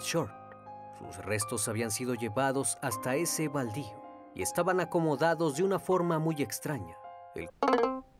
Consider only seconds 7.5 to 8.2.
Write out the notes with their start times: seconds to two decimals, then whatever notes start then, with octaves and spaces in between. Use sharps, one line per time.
7.63 C#4
7.68 C4
7.73 B3
7.78 A#3
7.83 C4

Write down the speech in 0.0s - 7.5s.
Short. Sus restos habían sido llevados hasta ese baldío y estaban acomodados de una forma muy extraña. El